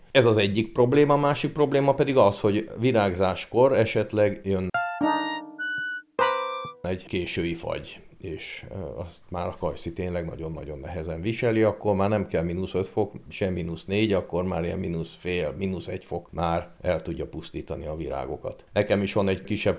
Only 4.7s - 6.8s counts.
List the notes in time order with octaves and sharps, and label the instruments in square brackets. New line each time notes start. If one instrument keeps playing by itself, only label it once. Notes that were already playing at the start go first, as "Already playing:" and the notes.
[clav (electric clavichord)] F5 [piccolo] A5
[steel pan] D4 D#4 [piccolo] A#5
[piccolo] F#6
[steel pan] B4 B5 [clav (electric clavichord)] C5 A#5 [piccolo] D6